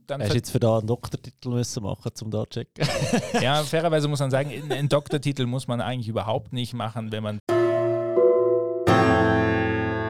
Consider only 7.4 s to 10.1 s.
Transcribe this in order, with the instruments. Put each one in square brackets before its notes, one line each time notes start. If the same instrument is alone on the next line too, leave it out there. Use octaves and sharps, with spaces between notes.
[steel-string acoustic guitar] A#2 [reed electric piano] F4 E5
[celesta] F#4 B4
[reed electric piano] F2 [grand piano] A2 [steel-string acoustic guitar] F#3 C4 G5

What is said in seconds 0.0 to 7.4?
Dann hast du jetzt für da einen Doktortitel müssen machen, um da zu checken? ja, fairerweise muss man sagen, einen Doktortitel muss man eigentlich überhaupt nicht machen, wenn man